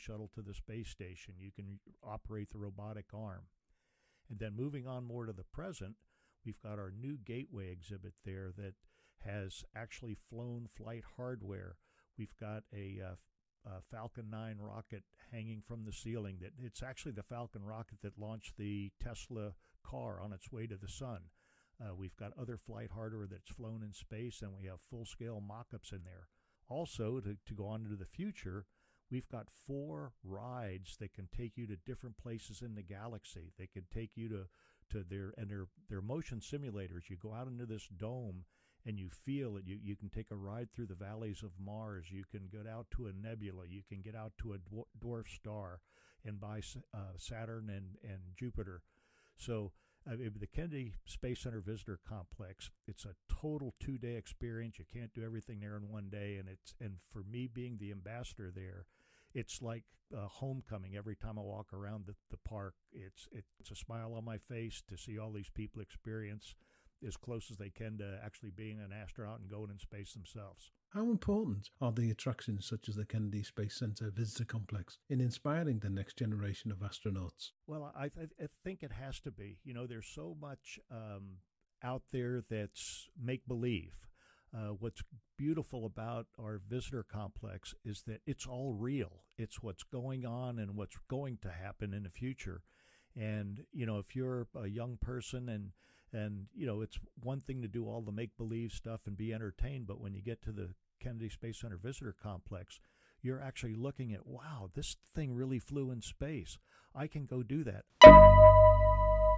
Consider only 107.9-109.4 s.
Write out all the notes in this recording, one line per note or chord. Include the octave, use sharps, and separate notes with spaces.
G1 D#5 B5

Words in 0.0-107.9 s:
shuttle to the space station. You can operate the robotic arm. And then moving on more to the present, we've got our new Gateway exhibit there that has actually flown flight hardware. We've got a, uh, a Falcon 9 rocket hanging from the ceiling that it's actually the Falcon rocket that launched the Tesla car on its way to the sun. Uh, we've got other flight hardware that's flown in space, and we have full scale mock ups in there. Also, to, to go on into the future, we've got four rides that can take you to different places in the galaxy. They can take you to, to their, and they're, they're motion simulators. You go out into this dome and you feel it. You, you can take a ride through the valleys of Mars. You can get out to a nebula. You can get out to a dwarf star and by uh, Saturn and, and Jupiter. So, uh, the Kennedy Space Center Visitor Complex. It's a total two-day experience. You can't do everything there in one day, and it's and for me being the ambassador there, it's like a homecoming every time I walk around the, the park. It's it's a smile on my face to see all these people experience as close as they can to actually being an astronaut and going in space themselves. How important are the attractions such as the Kennedy Space Center Visitor Complex in inspiring the next generation of astronauts? Well, I, th- I think it has to be. You know, there's so much um, out there that's make believe. Uh, what's beautiful about our visitor complex is that it's all real. It's what's going on and what's going to happen in the future. And you know, if you're a young person and and you know, it's one thing to do all the make believe stuff and be entertained, but when you get to the Kennedy Space Center Visitor Complex, you're actually looking at, wow, this thing really flew in space. I can go do that.